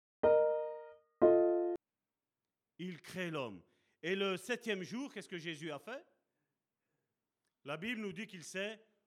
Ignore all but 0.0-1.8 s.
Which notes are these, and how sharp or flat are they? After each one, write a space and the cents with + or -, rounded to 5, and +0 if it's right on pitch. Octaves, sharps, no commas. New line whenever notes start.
A#4 +0 D#5 -25
F4 +0 A4 +0 D#5 +0